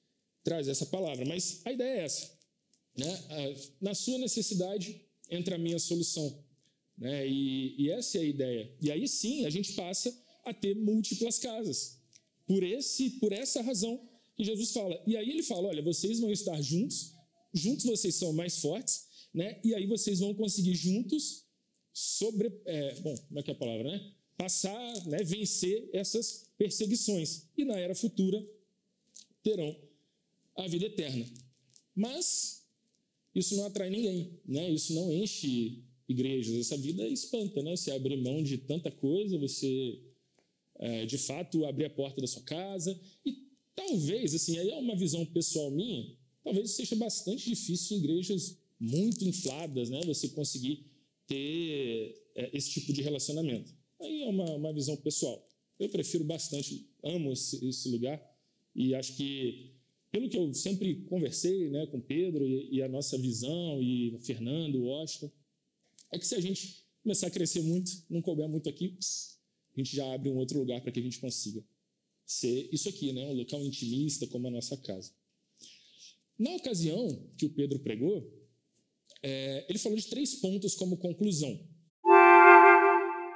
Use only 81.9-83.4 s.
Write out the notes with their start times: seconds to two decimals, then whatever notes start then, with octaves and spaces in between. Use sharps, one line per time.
82.06 F4 G4 A5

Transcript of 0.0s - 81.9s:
trazer essa palavra. Mas a ideia é essa. Né? Na sua necessidade entra a minha solução. Né? E, e essa é a ideia. E aí sim a gente passa a ter múltiplas casas. Por, esse, por essa razão que Jesus fala. E aí ele fala: olha, vocês vão estar juntos, juntos vocês são mais fortes, né? E aí vocês vão conseguir juntos sobre. É, bom, como é que é a palavra, né? Passar, né, vencer essas perseguições. E na era futura terão a vida eterna. Mas isso não atrai ninguém, né? Isso não enche igrejas. Essa vida espanta, né? Você abre mão de tanta coisa, você é, de fato abrir a porta da sua casa. E talvez, assim, aí é uma visão pessoal minha, talvez seja bastante difícil em igrejas muito infladas, né, você conseguir ter é, esse tipo de relacionamento. Aí é uma, uma visão pessoal. Eu prefiro bastante, amo esse, esse lugar e acho que, pelo que eu sempre conversei né, com Pedro e, e a nossa visão, e Fernando, Washington, é que se a gente começar a crescer muito, não couber muito aqui, a gente já abre um outro lugar para que a gente consiga ser isso aqui, né? um local intimista como a nossa casa. Na ocasião que o Pedro pregou, é, ele falou de três pontos como conclusão,